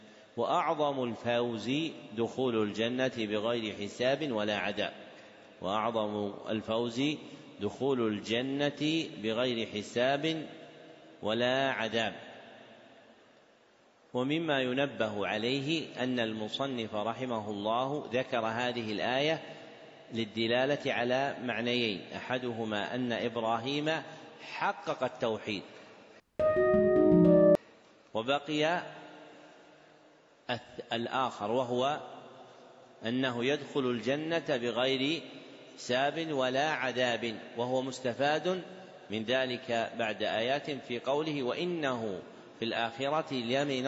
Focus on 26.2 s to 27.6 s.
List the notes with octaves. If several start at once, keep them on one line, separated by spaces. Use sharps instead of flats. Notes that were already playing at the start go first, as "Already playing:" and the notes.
D#5
F#4
G#3
D#4
F3
D5